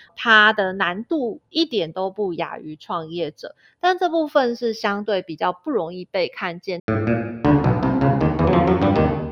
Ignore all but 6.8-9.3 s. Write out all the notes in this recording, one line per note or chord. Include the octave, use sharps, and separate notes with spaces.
A2
A#2
D2 D3
B1 B2
C2 C3
C#2 C#3
D#2 D#3
E2 E3
F#3
F2 F3
F#2 F#3
G2 G3
D#2 D#3